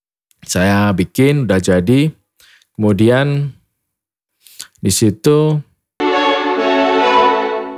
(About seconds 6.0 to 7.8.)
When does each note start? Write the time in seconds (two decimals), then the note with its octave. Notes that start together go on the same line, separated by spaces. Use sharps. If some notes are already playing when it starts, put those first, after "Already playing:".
Already playing: D4 F#4 A4
6.12 C#5
6.57 A3 C#4 F#4 A4 C#5
7.02 B4